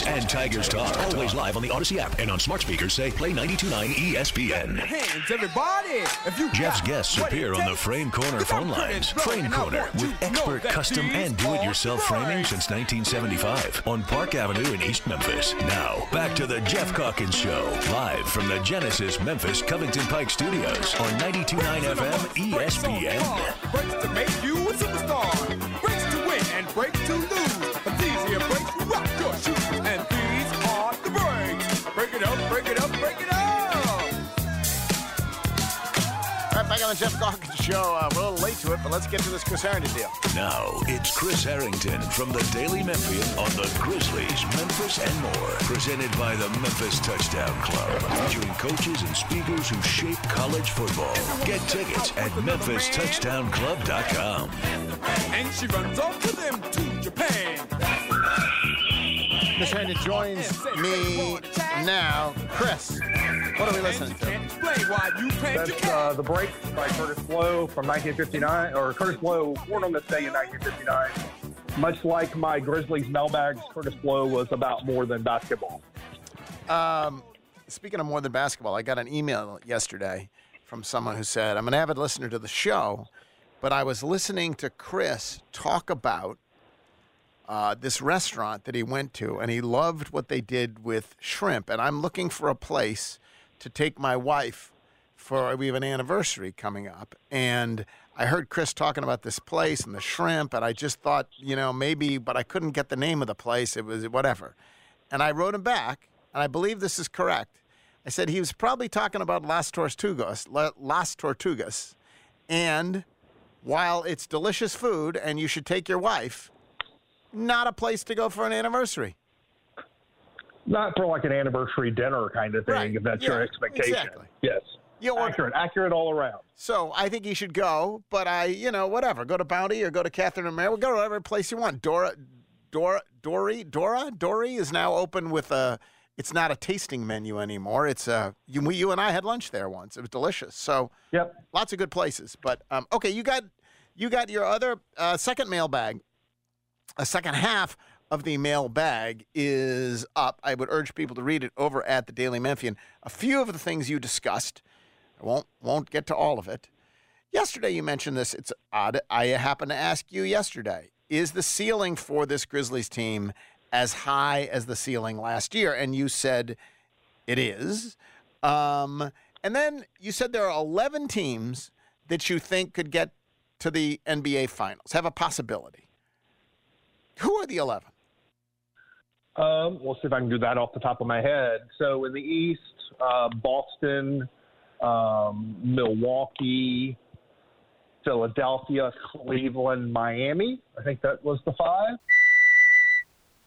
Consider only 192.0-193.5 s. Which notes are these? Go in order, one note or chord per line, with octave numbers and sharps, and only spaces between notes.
B6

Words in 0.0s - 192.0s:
and Tigers talk. Always live on the Odyssey app and on smart speakers say play 929 ESPN. Hands, everybody! If you Jeff's guests appear on the Frame Corner phone lines. Frame Corner with expert custom and do-it-yourself framing since 1975 on Park Avenue in East Memphis. Now, back to the Jeff Calkins Show, live from the Genesis Memphis Covington Pike Studios on 929 FM ESPN breaks to make you a superstar. Breaks to win and breaks to lose. But these here breaks rock your shoes and these are the breaks. Break it up, break it up, break it up. All right, back on the Jeff Calkins Show. Uh, we're a little late to it, but let's get to this Chris Herrington deal. Now it's Chris Herrington from the Daily Memphian on the Grizzlies, Memphis, and more. Presented by the Memphis Touchdown Club, featuring coaches and speakers who shape college football. Get tickets at MemphisTouchdownClub.com. And she runs off to them to Japan. Chris Herrington joins me now. Chris, what are we listening to? Explain why you paint That's uh, The Break by Kurtis Blow from 1959, or Kurtis Blow, born on this day in 1959. Much like my Grizzlies mailbags, Kurtis Blow was about more than basketball. Um, speaking of more than basketball, I got an email yesterday from someone who said, I'm an avid listener to the show, but I was listening to Chris talk about uh, this restaurant that he went to, and he loved what they did with shrimp. And I'm looking for a place to take my wife for we have an anniversary coming up. And I heard Chris talking about this place and the shrimp, and I just thought, you know, maybe, but I couldn't get the name of the place. It was whatever. And I wrote him back, and I believe this is correct. I said he was probably talking about Las Tortugas, Las Tortugas. And while it's delicious food and you should take your wife, not a place to go for an anniversary. Not for like an anniversary dinner kind of thing, if that's your Yeah, expectation. exactly. Yes. accurate, accurate all around. So I think you should go, but I, you know, whatever. Go to Bounty or go to Catherine and Mary. We'll go to whatever place you want. Dora, Dora, Dory, Dora, Dory is now open with a. It's not a tasting menu anymore. It's a. You, we- you and I had lunch there once. It was delicious. So yep, lots of good places. But um, okay, you got you got your other uh, second mailbag. A second half of the mailbag is up. I would urge people to read it over at the Daily Memphian. A few of the things you discussed. I won't won't get to all of it. Yesterday you mentioned this. It's odd. I happened to ask you yesterday: Is the ceiling for this Grizzlies team as high as the ceiling last year? And you said it is. Um, and then you said there are 11 teams that you think could get to the NBA Finals, have a possibility. Who are the 11? Um, we'll see if I can do that off the top of my head. So in the East, uh, Boston, um, Milwaukee, Philadelphia, Cleveland, Miami. I think that was the five.